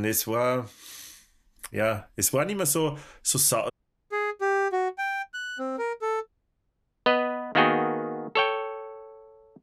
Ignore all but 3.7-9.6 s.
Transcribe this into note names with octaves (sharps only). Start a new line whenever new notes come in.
G#4
G4
F#4
G5
F#6
C4
A#4
A4
B3 B4 D#5
D#3 A#3 B3 F#4 G#4 G5
A4 C#5 G5